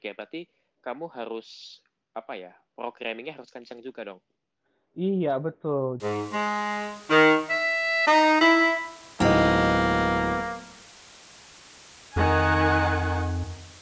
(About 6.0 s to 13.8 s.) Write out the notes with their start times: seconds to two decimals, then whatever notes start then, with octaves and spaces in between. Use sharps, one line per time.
6.03 G#2
6.33 G#3
7.10 D#3
7.49 E5
8.07 D#4
8.41 E4
9.20 D1 G#3 A#3 B3 D#4
12.16 F2 D#3 F#5 G#5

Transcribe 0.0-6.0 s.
ya, berarti kamu harus apa ya programmingnya harus kencang juga dong. Iya betul.